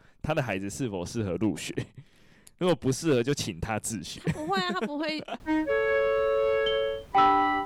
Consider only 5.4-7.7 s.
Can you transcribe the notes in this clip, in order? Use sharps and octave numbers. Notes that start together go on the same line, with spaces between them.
D#4
A4 C#5
G7
D4 G4 G5 B5 E6